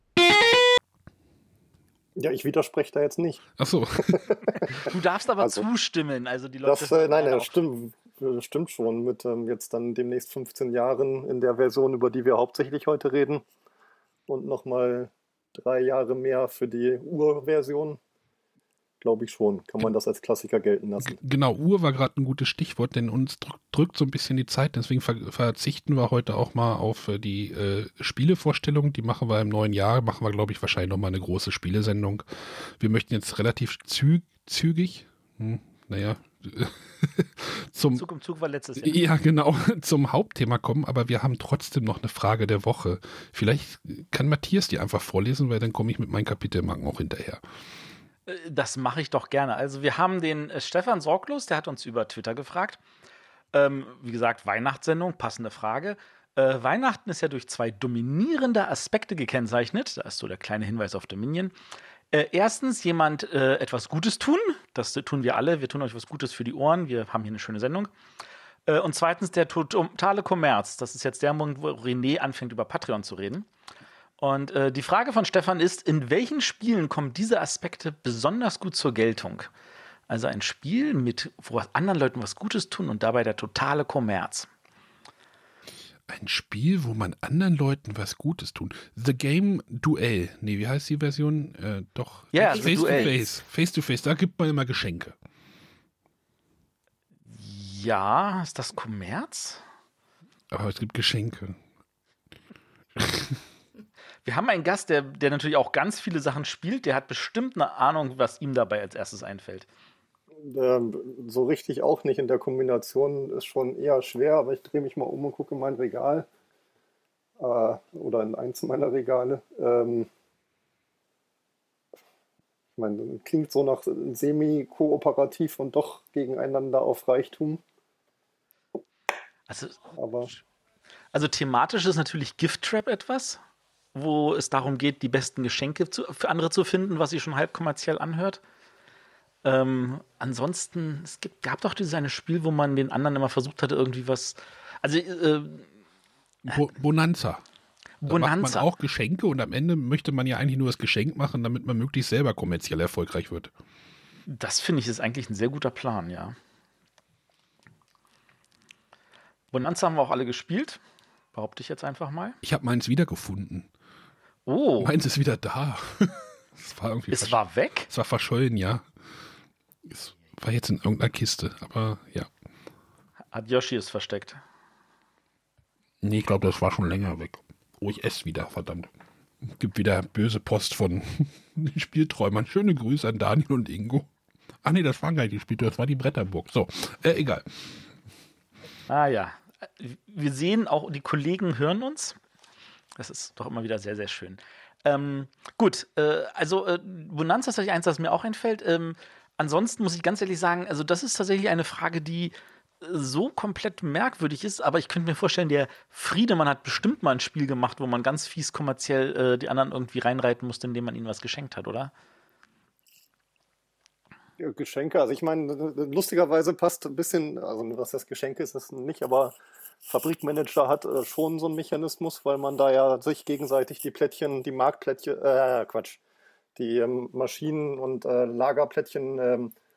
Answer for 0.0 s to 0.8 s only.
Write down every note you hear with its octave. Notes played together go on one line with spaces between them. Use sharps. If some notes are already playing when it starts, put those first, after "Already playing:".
F4
G#4
A#4
B4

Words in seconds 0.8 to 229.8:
Ja, ich widerspreche da jetzt nicht. Ach so. du darfst aber also, zustimmen. Also die Leute das, äh, nein, ja, stimmt, stimmt schon. Mit ähm, jetzt dann demnächst 15 Jahren in der Version, über die wir hauptsächlich heute reden. Und nochmal drei Jahre mehr für die Urversion glaube ich schon. Kann man das als Klassiker gelten lassen. Genau, Uhr war gerade ein gutes Stichwort, denn uns drückt so ein bisschen die Zeit. Deswegen ver verzichten wir heute auch mal auf äh, die äh, Spielevorstellung. Die machen wir im neuen Jahr. Machen wir, glaube ich, wahrscheinlich nochmal eine große Spielesendung. Wir möchten jetzt relativ zü zügig, hm, naja, zum Zug um Zug war letztes Jahr. Ja, genau, zum Hauptthema kommen, aber wir haben trotzdem noch eine Frage der Woche. Vielleicht kann Matthias die einfach vorlesen, weil dann komme ich mit meinen Kapitelmarken auch hinterher. Äh, das mache ich doch gerne. Also wir haben den äh, Stefan Sorglos, der hat uns über Twitter gefragt. Ähm, wie gesagt, Weihnachtssendung, passende Frage. Äh, Weihnachten ist ja durch zwei dominierende Aspekte gekennzeichnet. Da ist so der kleine Hinweis auf Dominion. Äh, erstens, jemand äh, etwas Gutes tun. Das tun wir alle. Wir tun euch was Gutes für die Ohren. Wir haben hier eine schöne Sendung. Äh, und zweitens, der totale Kommerz. Das ist jetzt der Moment, wo René anfängt, über Patreon zu reden. Und äh, die Frage von Stefan ist, in welchen Spielen kommen diese Aspekte besonders gut zur Geltung? Also ein Spiel, mit, wo anderen Leuten was Gutes tun und dabei der totale Kommerz. Ein Spiel, wo man anderen Leuten was Gutes tun. The Game Duell. Nee, wie heißt die Version? Äh, doch. Ja, Face to Face. Face to Face. Da gibt man immer Geschenke. Ja, ist das Kommerz? Aber es gibt Geschenke. Wir haben einen Gast, der, der natürlich auch ganz viele Sachen spielt. Der hat bestimmt eine Ahnung, was ihm dabei als erstes einfällt. Ähm, so richtig auch nicht. In der Kombination ist schon eher schwer, aber ich drehe mich mal um und gucke in mein Regal. Äh, oder in eins meiner Regale. Ähm, ich meine, klingt so nach semi-kooperativ und doch gegeneinander auf Reichtum. Also, aber also thematisch ist natürlich Gift Trap etwas wo es darum geht, die besten Geschenke zu, für andere zu finden, was sich schon halb kommerziell anhört. Ähm, ansonsten, es gibt, gab doch dieses eine Spiel, wo man den anderen immer versucht hatte, irgendwie was. Also, äh, Bo Bonanza. Da Bonanza. macht man auch Geschenke und am Ende möchte man ja eigentlich nur das Geschenk machen, damit man möglichst selber kommerziell erfolgreich wird. Das finde ich ist eigentlich ein sehr guter Plan, ja. Bonanza haben wir auch alle gespielt, behaupte ich jetzt einfach mal. Ich habe meins wiedergefunden. Oh. Meins ist wieder da. es war irgendwie. Es war weg? Es war verschollen, ja. Es war jetzt in irgendeiner Kiste, aber ja. Hat Yoshi es versteckt? Nee, ich glaube, das war schon länger weg. Oh, ich esse wieder, verdammt. Gibt wieder böse Post von den Spielträumern. Schöne Grüße an Daniel und Ingo. Ach nee, das waren gar nicht die Spielträumer, das war die Bretterburg. So, äh, egal. Ah ja. Wir sehen auch, die Kollegen hören uns. Das ist doch immer wieder sehr, sehr schön. Ähm, gut, äh, also äh, Bonanza ist tatsächlich eins, das mir auch einfällt. Ähm, ansonsten muss ich ganz ehrlich sagen, also das ist tatsächlich eine Frage, die so komplett merkwürdig ist, aber ich könnte mir vorstellen, der Friedemann hat bestimmt mal ein Spiel gemacht, wo man ganz fies kommerziell äh, die anderen irgendwie reinreiten musste, indem man ihnen was geschenkt hat, oder? Ja, Geschenke, also ich meine, lustigerweise passt ein bisschen, also was das Geschenk ist, ist nicht, aber Fabrikmanager hat äh, schon so einen Mechanismus, weil man da ja sich gegenseitig die Plättchen, die Marktplättchen, äh, Quatsch, die ähm, Maschinen und äh, Lagerplättchen ähm,